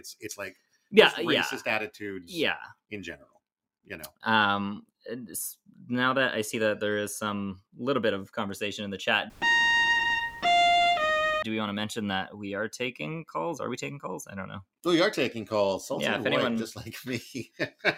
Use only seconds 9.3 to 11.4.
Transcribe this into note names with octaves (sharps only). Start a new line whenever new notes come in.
A#5
F5
D#5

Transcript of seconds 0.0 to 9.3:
It's it's like Yeah, just yeah, racist attitudes yeah. in general. you know. Um, now that I see that there is some little bit of conversation in the chat,